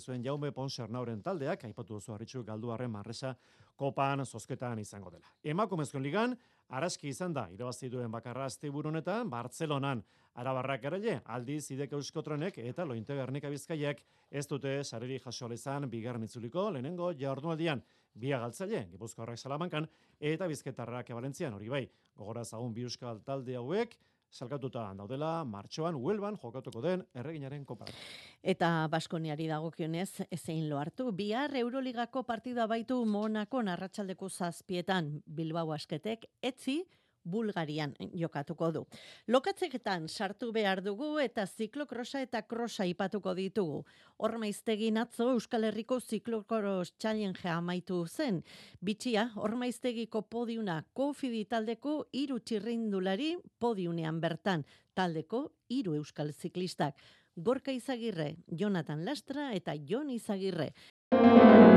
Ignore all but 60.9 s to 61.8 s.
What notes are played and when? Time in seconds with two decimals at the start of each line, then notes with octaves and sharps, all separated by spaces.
61.12 A#3 C4
61.24 A#3 C4
61.36 A3 B3
61.49 G#3 A#3
61.60 F#3 G#3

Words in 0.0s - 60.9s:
zuen jaume Ponsernauren taldeak, aipatu duzu harritxu galduaren Manresa kopan zozketan izango dela. Emakumezkoen ligan, araski izan da, irabazi duen bakarra azte honetan, Bartzelonan, arabarrak garaile, aldiz idek euskotronek eta lointe garnik abizkaiak ez dute sareri jasoalizan bigarren itzuliko, lehenengo jardunaldian, bia galtzaile, Gipuzko horrek salamankan, eta bizketarrak ebalentzian, hori bai, gogora zagun bi euskal talde hauek, salkatuta daudela, martxoan, huelban, jokatuko den, erreginaren kopa. Eta Baskoniari dagokionez, ezein lo hartu, bihar Euroligako partida baitu Monako narratxaldeko zazpietan, Bilbao asketek, etzi, Bulgarian jokatuko du. Lokatzeketan sartu behar dugu eta ziklokrosa eta krosa ipatuko ditugu. Hormaiztegin atzo Euskal Herriko ziklokros challenge amaitu zen. Bitxia, hormaiztegiko podiuna kofidi taldeko iru txirrindulari podiunean bertan. Taldeko iru Euskal ziklistak. Gorka Izagirre, Jonathan Lastra eta Jon Izagirre.